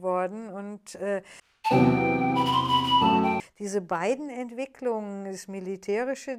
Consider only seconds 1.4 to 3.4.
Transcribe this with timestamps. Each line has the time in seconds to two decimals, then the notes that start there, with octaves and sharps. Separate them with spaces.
1.65 A5
1.71 E2 C3 F#3 B3 G5
2.35 B5
2.46 B5
2.52 C6
2.64 C6
2.68 B5
2.84 B5
3.00 F#2 F#3 A3 A5
3.23 G5